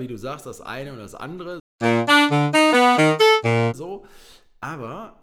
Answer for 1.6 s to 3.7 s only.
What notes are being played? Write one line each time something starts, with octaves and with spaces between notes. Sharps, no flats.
A#2
D4
D3
D#4
B3
D#3
A4
A#2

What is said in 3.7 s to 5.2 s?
so. Aber